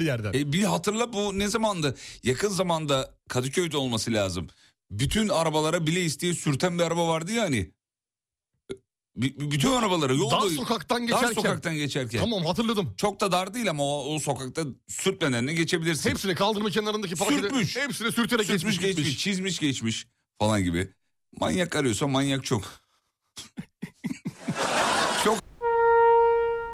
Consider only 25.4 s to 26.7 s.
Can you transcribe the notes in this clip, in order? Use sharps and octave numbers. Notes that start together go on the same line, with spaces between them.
A#4